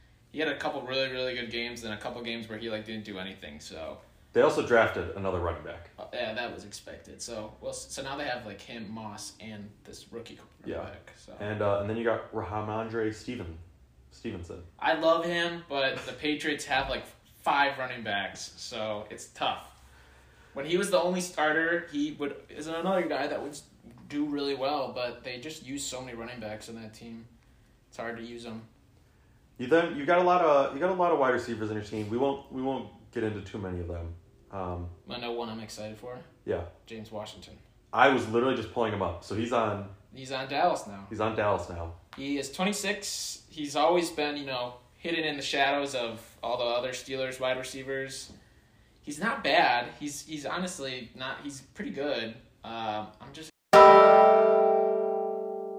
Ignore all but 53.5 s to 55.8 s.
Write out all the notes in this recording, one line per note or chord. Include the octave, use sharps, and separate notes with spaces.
G3 A3 G4 A#4 D#5 B5 E6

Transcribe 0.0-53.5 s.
He had a couple really, really good games and a couple games where he like didn't do anything. So, They also drafted another running back. uh, yeah, that was expected. So, well, so now they have like him, Moss, and this rookie running Yeah. back. So, And uh, and then you got Rhamondre Steven, Stevenson. I love him, but the Patriots have like five running backs, so it's tough. When he was the only starter, he would is another guy that would do really well, but they just use so many running backs in that team. It's hard to use them. You then you got a lot of you got a lot of wide receivers in your team. We won't we won't get into too many of them. Um, I know one I'm excited for, yeah, James Washington. I was literally just pulling him up. So he's on He's on Dallas now. he's on Dallas now. He is 26. He's always been, you know, hidden in the shadows of all the other Steelers wide receivers. He's not bad. He's he's honestly not. He's pretty good. Um, I'm just